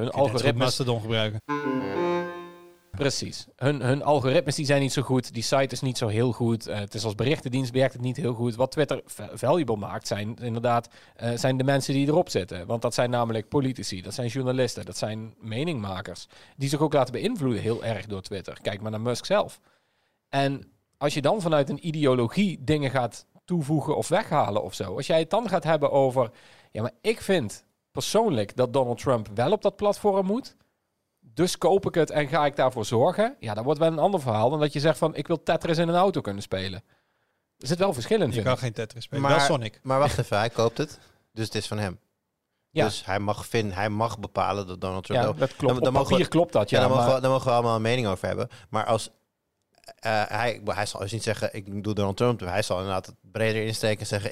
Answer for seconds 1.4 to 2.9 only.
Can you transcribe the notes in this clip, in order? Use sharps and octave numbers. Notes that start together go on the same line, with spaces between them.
D3
C3
G2
F3